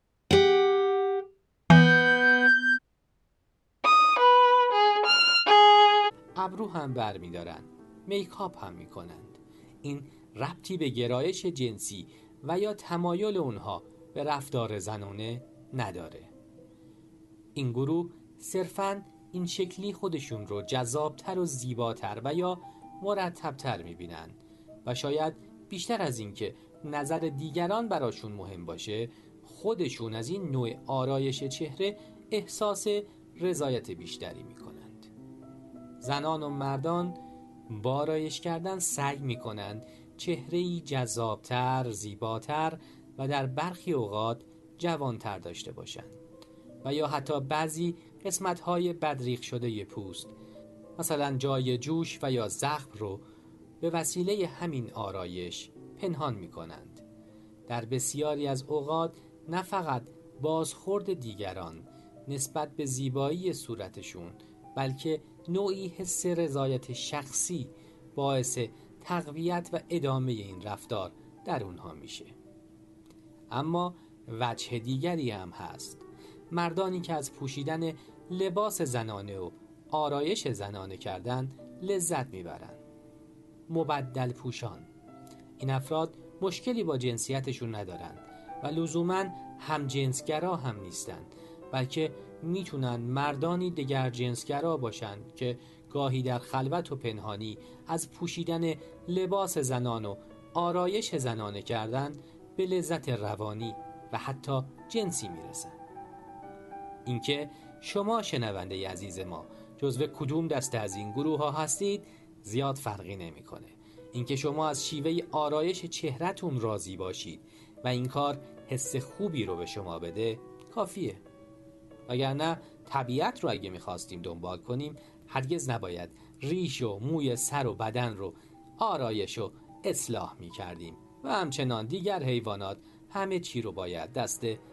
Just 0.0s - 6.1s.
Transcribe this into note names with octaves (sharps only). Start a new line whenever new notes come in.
G4 F#5
E3 B3 G6
D#6
B4
G#4
F6
G#4